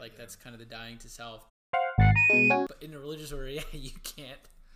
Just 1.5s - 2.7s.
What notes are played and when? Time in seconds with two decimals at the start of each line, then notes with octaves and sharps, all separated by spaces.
1.73 C5 F5 F#5
1.98 G#1 F#5 A6 C7
2.16 A#5 D#7
2.30 B2 G#3
2.50 C#4 F#4 G#5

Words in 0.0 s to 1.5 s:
Like that's kind of the dying to self.